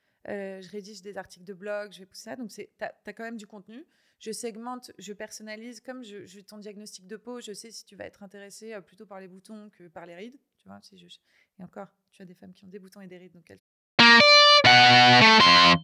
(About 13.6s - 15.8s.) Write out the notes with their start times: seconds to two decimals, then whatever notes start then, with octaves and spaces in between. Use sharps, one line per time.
14.00 A#3
14.21 D5
14.65 B2 F#5
15.21 A3
15.40 F2 C6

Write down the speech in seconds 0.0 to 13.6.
euh, je rédige des articles de blog, je fais tout ça. Donc tu as, quand même du contenu. Je segmente, je personnalise. Comme je, je ton diagnostic de peau, je sais si tu vas être intéressé plutôt par les boutons que par les rides. Tu vois, si je... Et encore, tu as des femmes qui ont des boutons et des rides, donc elles,